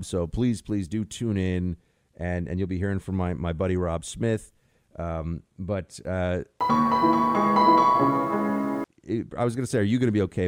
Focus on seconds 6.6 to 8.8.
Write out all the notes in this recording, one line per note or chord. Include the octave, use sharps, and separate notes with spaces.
B5
D#2 C#6
B5
E3
C#6
G#3 C#6
B5
E3
C#6
C#3
G#3